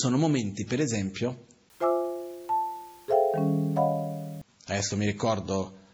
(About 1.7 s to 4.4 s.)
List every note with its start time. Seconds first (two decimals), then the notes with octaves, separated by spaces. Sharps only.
1.80 F4 C5 E5 G#5 D6 E6
2.49 A5
3.08 G#4 A4 C5 E5 F5 G5
3.34 D#3 G3 C#4
3.76 C#5 D#5 F5 F#5 B5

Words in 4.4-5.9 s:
adesso mi ricordo